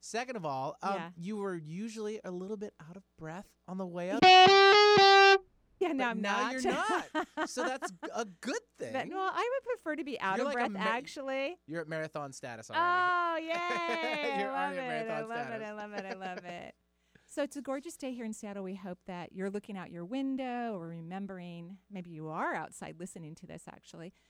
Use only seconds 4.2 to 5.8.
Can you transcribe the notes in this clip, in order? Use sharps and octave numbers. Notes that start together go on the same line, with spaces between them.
F#4
G4
G#4
G4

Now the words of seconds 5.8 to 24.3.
Yeah, no, but I'm now not. you're not. so that's a good thing. But, well, I would prefer to be out You're of like breath. ma- actually. You're at marathon status already. Oh yay! You're I love already at it. I love it. I love it. I love it. So it's a gorgeous day here in Seattle. We hope that you're looking out your window or remembering. Maybe you are outside listening to this actually,